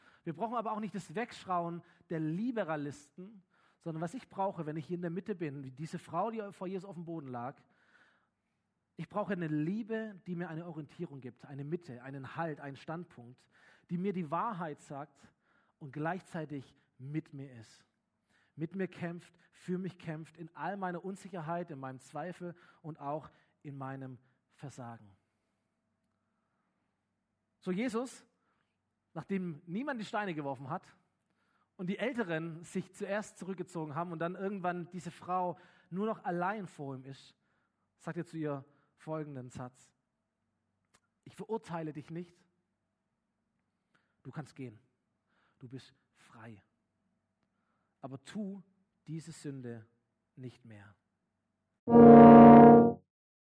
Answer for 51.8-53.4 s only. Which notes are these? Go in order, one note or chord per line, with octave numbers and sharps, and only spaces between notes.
F#2 A2 D3 A#3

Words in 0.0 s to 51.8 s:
wir brauchen aber auch nicht das Wegschauen der Liberalisten, sondern was ich brauche, wenn ich hier in der Mitte bin, wie diese Frau, die vor Jesus auf dem Boden lag, ich brauche eine Liebe, die mir eine Orientierung gibt, eine Mitte, einen Halt, einen Standpunkt, die mir die Wahrheit sagt und gleichzeitig mit mir ist. Mit mir kämpft, für mich kämpft, in all meiner Unsicherheit, in meinem Zweifel und auch in meinem Versagen. So Jesus, nachdem niemand die Steine geworfen hat und die Älteren sich zuerst zurückgezogen haben und dann irgendwann diese Frau nur noch allein vor ihm ist, sagt er zu ihr folgenden Satz. Ich verurteile dich nicht. Du kannst gehen. Du bist frei. Aber tu diese Sünde nicht mehr.